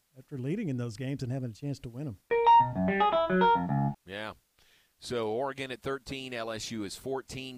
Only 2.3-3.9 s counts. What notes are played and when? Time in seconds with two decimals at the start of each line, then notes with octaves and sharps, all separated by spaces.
2.31 A#4
2.47 A#5
2.60 B2
2.76 F#2
2.88 G3
3.00 G#4
3.13 E4
3.30 F#3
3.41 A#4
3.55 F2
3.69 C#2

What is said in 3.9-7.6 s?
Yeah. So Oregon at 13, LSU is 14.